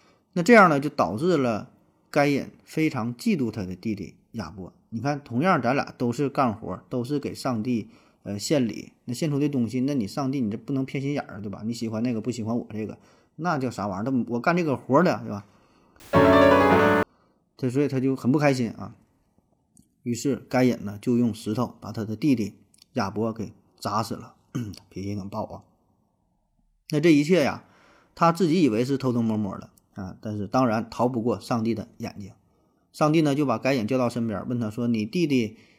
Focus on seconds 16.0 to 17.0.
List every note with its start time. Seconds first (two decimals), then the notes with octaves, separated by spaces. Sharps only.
16.13 F#2 D3 A3 C#4
16.25 E5
16.33 D5
16.41 C#5
16.51 B4
16.60 G#4
16.70 G#2 F#3 A3
16.79 D4